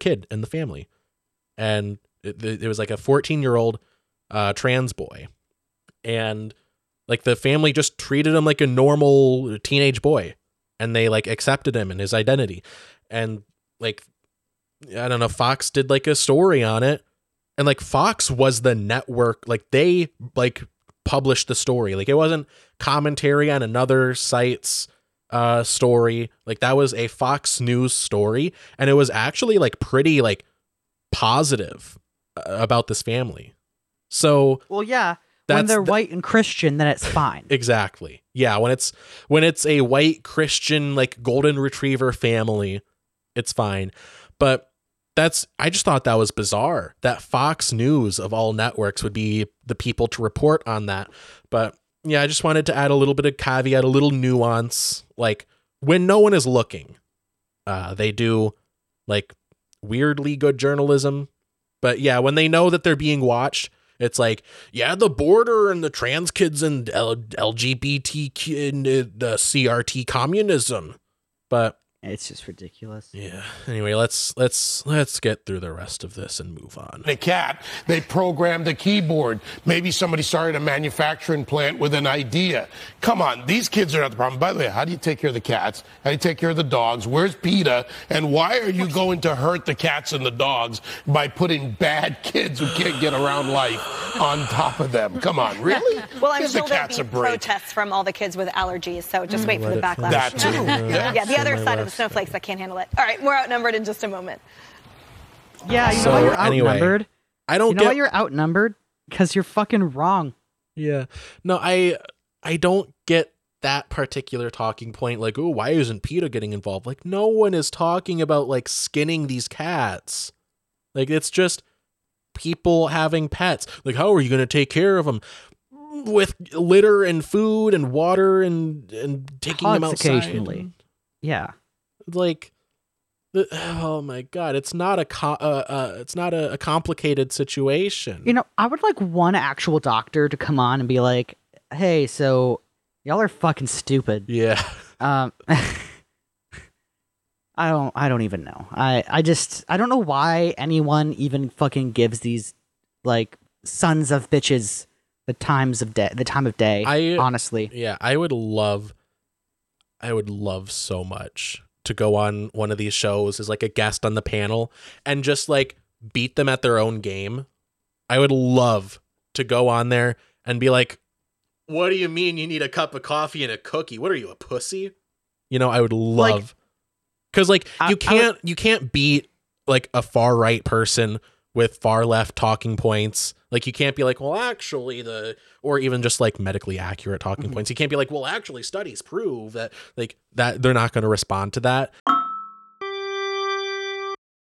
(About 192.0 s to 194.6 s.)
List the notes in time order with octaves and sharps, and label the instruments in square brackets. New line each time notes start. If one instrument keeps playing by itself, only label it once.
[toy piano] C#6 E6
[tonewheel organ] G4 D6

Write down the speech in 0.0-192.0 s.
kid in the family. and it, it was like a 14 year old uh, trans boy, and like the family just treated him like a normal teenage boy, and they like accepted him and his identity, and like I don't know, Fox did like a story on it, and like Fox was the network, like they like published the story, like it wasn't commentary on another site's uh story. Like that was a fox news story and it was actually like pretty like positive uh, about this family. So Well, yeah. When they're the- white and Christian, then it's fine. exactly. Yeah when it's when it's a white christian like golden retriever family it's fine. But that's i just thought that was bizarre that fox news of all networks would be the people to report on that. But yeah i just wanted to add a little bit of caveat a little nuance. Like when no one is looking uh they do like weirdly good journalism. But yeah when they know that they're being watched it's like, yeah, the border and the trans kids and L- LGBTQ and uh, the CRT communism. But It's just ridiculous. yeah. Anyway, let's let's let's get through the rest of this and move on. a cat. They programmed a keyboard. Maybe somebody started a manufacturing plant with an idea. Come on, these kids are not the problem. By the way, how do you take care of the cats? How do you take care of the dogs? Where's PETA? And why are you going to hurt the cats and the dogs by putting bad kids who can't get around life on top of them? Come on, really? Well, I'm Give sure the there'll cats be protests from all the kids with allergies, so just wait for the mm, backlash. That too. Yeah. yeah, the other side of the snowflakes that can't handle it. All right, we're outnumbered in just a moment. Yeah, you So, know why you're anyway, outnumbered? I don't You know get why you're outnumbered? Because you're fucking wrong. Yeah. No, I I don't get that particular talking point like, "Oh, why isn't PETA getting involved?" Like no one is talking about like skinning these cats. Like it's just people having pets. Like how are you going to take care of them? With litter and food and water and and taking them Hugs outside. occasionally. Yeah. Like oh my god, it's not a co- uh, uh, it's not a, a complicated situation. You know, I would like one actual doctor to come on and be like, "Hey, so y'all are fucking stupid." yeah. Um, I don't. I don't even know. I. I just. I don't know why anyone even fucking gives these like sons of bitches the times of day. The time of day. I- honestly. Yeah, I would love I would love so much to go on one of these shows as like a guest on the panel and just like beat them at their own game. I would love to go on there and be like, "What do you mean you need a cup of coffee and a cookie? What are you, a pussy?" You know, I would love cuz like I- you can't you can't beat like a far right person with far left talking points. Like you can't be like, well, actually the or even just like medically accurate talking Mm-hmm. points. You can't be like, well, actually studies prove that like that they're not going to respond to that.